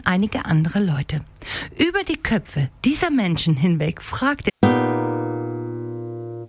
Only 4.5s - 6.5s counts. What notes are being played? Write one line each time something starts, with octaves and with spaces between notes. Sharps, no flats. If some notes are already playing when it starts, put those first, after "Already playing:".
A#2 B3 D#4 G4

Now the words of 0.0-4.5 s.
einige andere Leute. Über die Köpfe dieser Menschen hinweg fragte